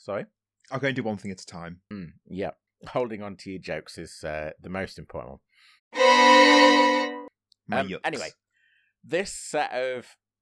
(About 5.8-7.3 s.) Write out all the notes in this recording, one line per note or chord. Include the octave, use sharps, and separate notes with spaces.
B3 D4 C5 B5 A#6 C#7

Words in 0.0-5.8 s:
Sorry? I'll go and do one thing at a time. Mm, yeah. Holding on to your jokes is uh, the most important